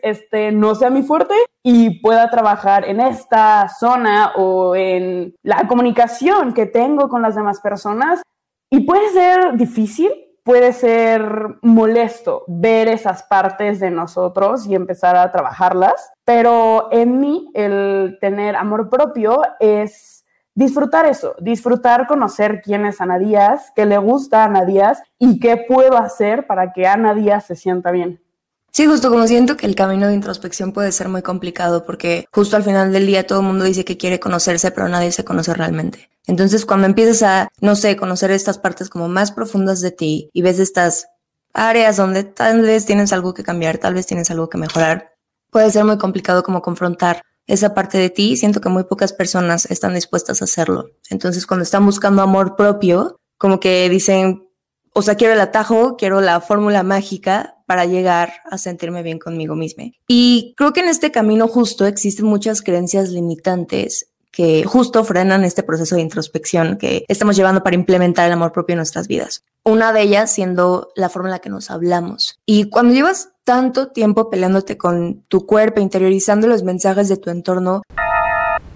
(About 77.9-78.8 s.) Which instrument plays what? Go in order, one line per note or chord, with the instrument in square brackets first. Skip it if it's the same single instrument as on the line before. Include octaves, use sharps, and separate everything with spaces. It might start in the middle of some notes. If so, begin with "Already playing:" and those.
[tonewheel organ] E5 F5 A5 A#5 D#6